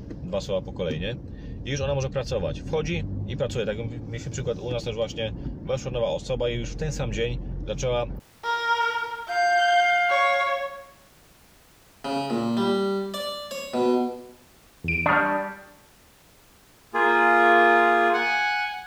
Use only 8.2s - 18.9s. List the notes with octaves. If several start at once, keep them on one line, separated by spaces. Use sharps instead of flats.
A#4
F5 G6
C#5
C#3
A#2
G3
D5
C#5
B2
E2 D7
G3 D4 C#6 D#6 F6
A#3 F4 G#4
F#5 G#5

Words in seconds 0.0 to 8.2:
dwa słowa po kolei, nie? I już ona może pracować. Wchodzi i pracuje. Tak mieliśmy przykład u nas też właśnie weszła nowa osoba i już w ten sam dzień zaczęła